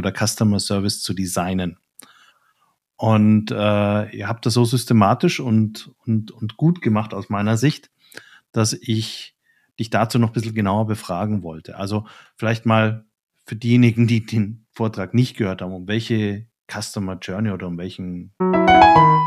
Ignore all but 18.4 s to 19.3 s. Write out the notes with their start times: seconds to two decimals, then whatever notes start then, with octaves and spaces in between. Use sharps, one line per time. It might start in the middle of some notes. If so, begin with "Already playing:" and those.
Already playing: F#3
18.53 E4 E5
18.68 F#5
18.74 E4
18.82 G#5
18.95 D#3 B5